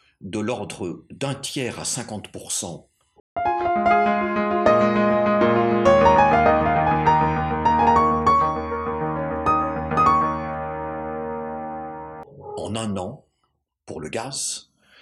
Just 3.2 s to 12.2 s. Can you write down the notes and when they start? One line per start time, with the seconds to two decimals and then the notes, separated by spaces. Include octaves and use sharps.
3.36 F5
3.45 F4 G#5
3.61 F4 F5
3.76 G#3
3.86 G#4 F5
4.06 G#3
4.21 F4
4.36 G#3
4.51 F4
4.66 A#2 D#5
4.81 G#3
4.96 G#3
5.11 G#3
5.26 G#3
5.41 A#2
5.56 F4
5.71 G#3
5.85 D#2 C#5
6.01 D#2 A#5
6.16 D#2 G#5
6.31 D#2 F5
6.46 D#3 D#5
6.61 D#3 F5
6.76 D#3
6.86 D#2 G#5
7.06 D#3 A#5
7.21 D#2
7.36 D#2
7.51 D#2
7.65 A#3 A#5
7.79 A#3 G#5
7.87 A#5
7.96 D#3 C#6
8.11 D#2
8.26 C#4 C#6
8.41 D#3
8.56 D#2
8.71 A#4
8.86 D#2
9.01 D#3
9.16 C#4
9.31 D#2
9.46 D#3 D#6
9.61 C#4
9.76 D#2
9.91 D#2
9.97 D#6
10.06 D#2 C#6
10.21 D#3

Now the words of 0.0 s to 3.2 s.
de l'ordre d'un tiers à 50%